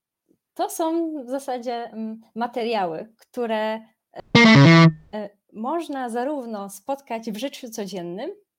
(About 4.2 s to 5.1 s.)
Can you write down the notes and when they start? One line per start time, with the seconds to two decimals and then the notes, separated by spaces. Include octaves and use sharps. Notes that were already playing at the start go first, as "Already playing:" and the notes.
4.35 A#3
4.45 A3
4.55 C#3
4.65 E3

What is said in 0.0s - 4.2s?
to są w zasadzie materiały, które